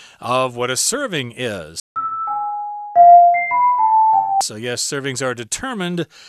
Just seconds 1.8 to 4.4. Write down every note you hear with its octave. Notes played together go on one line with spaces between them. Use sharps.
E6
G#5
F5
C7
B5
A5
G5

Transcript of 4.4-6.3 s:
So, yes, servings are determined